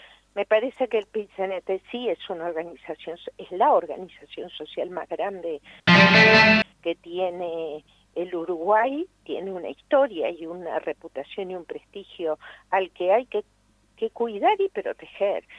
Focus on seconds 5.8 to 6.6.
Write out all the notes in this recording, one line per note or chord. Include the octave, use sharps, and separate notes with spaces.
F3
G3
A3
A3